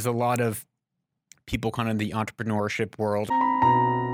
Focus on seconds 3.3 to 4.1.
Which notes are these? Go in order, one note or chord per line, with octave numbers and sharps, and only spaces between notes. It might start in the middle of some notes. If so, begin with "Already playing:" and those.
Already playing: C4 A#5
B5
B2 A#5